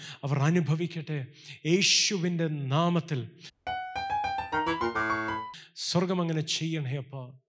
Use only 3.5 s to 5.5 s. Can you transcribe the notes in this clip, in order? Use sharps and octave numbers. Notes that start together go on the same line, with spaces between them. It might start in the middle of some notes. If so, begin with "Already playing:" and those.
F#5
G5
G#5
G5
A5
D#3 A#5
E3 B5
A#2 C6
A2 D6
C#6
B5